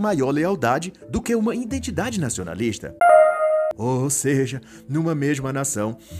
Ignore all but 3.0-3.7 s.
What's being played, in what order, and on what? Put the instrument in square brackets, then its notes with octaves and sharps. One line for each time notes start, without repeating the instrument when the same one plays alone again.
[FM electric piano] F5
D#5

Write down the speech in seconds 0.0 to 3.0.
maior lealdade do que uma identidade nacionalista.